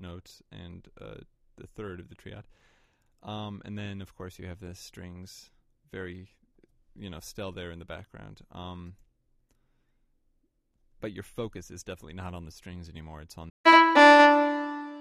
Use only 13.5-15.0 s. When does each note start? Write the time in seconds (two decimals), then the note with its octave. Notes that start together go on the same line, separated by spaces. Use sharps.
13.66 E4
13.96 D4